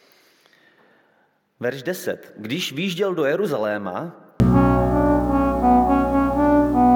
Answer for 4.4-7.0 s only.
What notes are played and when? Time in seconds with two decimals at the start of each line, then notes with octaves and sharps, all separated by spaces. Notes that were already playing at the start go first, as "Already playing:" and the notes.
Already playing: B1 A2 F#3
4.53 C#4
4.90 D4
5.26 C#4
5.62 B3
5.87 C#4
6.11 C#4
6.36 D4
6.72 B3